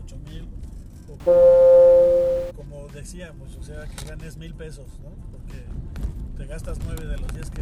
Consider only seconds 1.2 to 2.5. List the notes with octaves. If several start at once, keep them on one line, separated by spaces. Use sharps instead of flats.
F3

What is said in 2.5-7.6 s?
como decíamos, o sea, que ganes mil pesos, ¿no? Porque te gastas 9 de los 10 que,